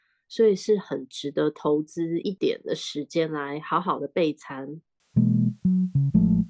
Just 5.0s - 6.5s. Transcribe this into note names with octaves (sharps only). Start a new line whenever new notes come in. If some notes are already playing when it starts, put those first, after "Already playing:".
B2 E3 G#3 A#3
F#3
C#3
A1 F3 G#3 A3